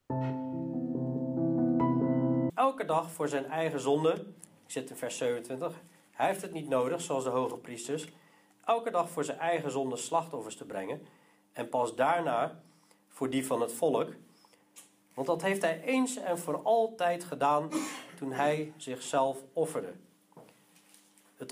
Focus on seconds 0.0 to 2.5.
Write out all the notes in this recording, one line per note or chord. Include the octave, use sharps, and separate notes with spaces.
C3 A5
C3
E3
B3
C3
C3
E3
B3
C3 B5
C3
E3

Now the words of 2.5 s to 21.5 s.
elke dag voor zijn eigen zonde. Ik zit in vers 27. Hij heeft het niet nodig, zoals de hoge priesters, elke dag voor zijn eigen zonde slachtoffers te brengen en pas daarna voor die van het volk. Want dat heeft hij eens en voor altijd gedaan toen hij zichzelf offerde. Het